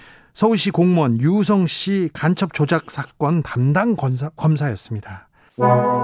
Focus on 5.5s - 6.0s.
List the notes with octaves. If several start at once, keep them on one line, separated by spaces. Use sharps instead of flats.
B2 G#3 B3